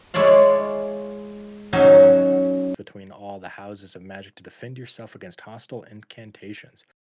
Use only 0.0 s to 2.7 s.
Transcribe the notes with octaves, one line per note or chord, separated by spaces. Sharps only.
G#3 E4 C#5 D5 F5
F#3 C#4 D#4 G#5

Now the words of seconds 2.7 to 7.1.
between all the houses of magic to defend yourself against hostile incantations.